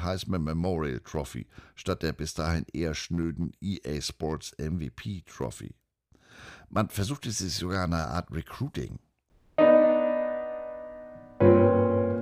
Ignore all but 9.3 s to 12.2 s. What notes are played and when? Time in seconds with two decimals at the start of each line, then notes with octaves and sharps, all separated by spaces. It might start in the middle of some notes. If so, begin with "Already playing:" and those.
9.58 B3 D4 D#4 D#5
11.40 G2 A#2 C4 C#4 B4